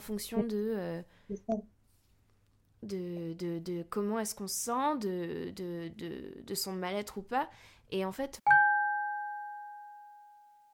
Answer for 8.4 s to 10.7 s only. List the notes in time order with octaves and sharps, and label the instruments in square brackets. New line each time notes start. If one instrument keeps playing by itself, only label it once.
[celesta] G#5 G6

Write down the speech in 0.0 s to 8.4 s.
fonction de, euh, de, de, de, comment est-ce qu'on se sent, de, de, de, son mal-être ou pas. Et en fait,